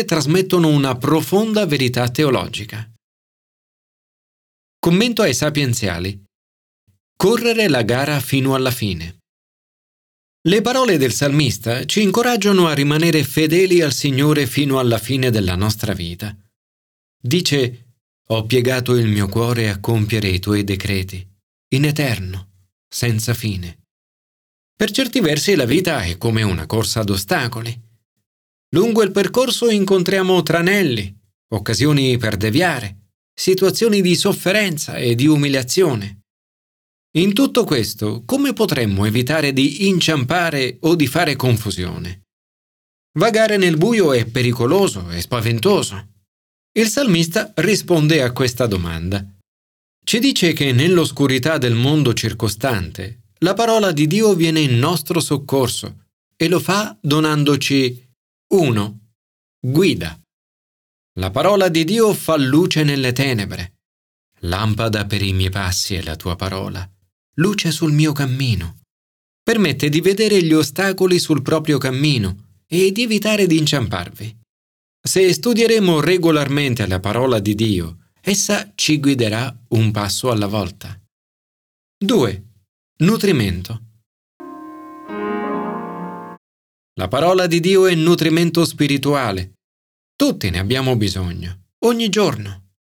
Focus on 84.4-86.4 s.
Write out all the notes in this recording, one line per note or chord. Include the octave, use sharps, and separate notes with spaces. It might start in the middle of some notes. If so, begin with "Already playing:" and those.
Already playing: C#4 D#4 F4
G#3 D#4
F4
A#3 D#4
C#4
F3 A#3
F3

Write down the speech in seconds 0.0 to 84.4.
trasmettono una profonda verità teologica. Commento ai sapienziali. Correre la gara fino alla fine. Le parole del salmista ci incoraggiano a rimanere fedeli al Signore fino alla fine della nostra vita. Dice, ho piegato il mio cuore a compiere i tuoi decreti, in eterno, senza fine. Per certi versi la vita è come una corsa ad ostacoli. Lungo il percorso incontriamo tranelli, occasioni per deviare, situazioni di sofferenza e di umiliazione. In tutto questo, come potremmo evitare di inciampare o di fare confusione? Vagare nel buio è pericoloso e spaventoso. Il salmista risponde a questa domanda. Ci dice che nell'oscurità del mondo circostante la parola di Dio viene in nostro soccorso e lo fa donandoci 1. Guida. La parola di Dio fa luce nelle tenebre. Lampada per i miei passi è la tua parola luce sul mio cammino. Permette di vedere gli ostacoli sul proprio cammino e di evitare di inciamparvi. Se studieremo regolarmente la parola di Dio, essa ci guiderà un passo alla volta. 2. Nutrimento.